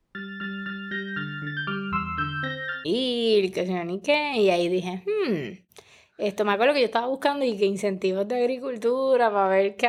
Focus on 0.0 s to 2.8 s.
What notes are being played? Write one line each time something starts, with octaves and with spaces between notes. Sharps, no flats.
G3 F6 A6
G3 F6 A6
G3 F6 A6
G3 G6 A#6
D3 F6 A6
D3 A6
G6
G3 D6 F6
E2 C6 E6
D3 E6 G6
C4 G6 A#6
F6 A6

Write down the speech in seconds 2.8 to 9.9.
ir, que sé ni qué. Y ahí dije, hmm, esto me acuerdo que yo estaba buscando y que incentivos de agricultura para ver qué